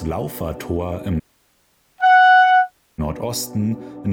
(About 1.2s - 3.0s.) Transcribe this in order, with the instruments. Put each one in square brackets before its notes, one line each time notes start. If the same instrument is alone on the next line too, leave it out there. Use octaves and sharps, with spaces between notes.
[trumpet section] F#5